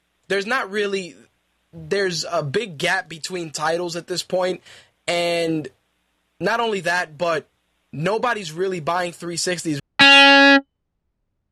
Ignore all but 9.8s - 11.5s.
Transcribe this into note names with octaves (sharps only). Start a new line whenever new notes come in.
C#4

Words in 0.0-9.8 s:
there's not really there's a big gap between titles at this point and not only that but nobody's really buying 360s.